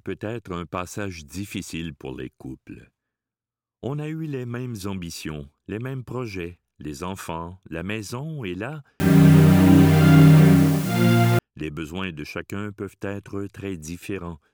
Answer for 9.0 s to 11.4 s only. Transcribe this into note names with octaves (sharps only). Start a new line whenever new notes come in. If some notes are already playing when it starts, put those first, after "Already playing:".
Already playing: F#2 D#3 G3
F5
A#2 F3 F5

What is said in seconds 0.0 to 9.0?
peut être un passage difficile pour les couples. On a eu les mêmes ambitions, les mêmes projets, les enfants, la maison, et là,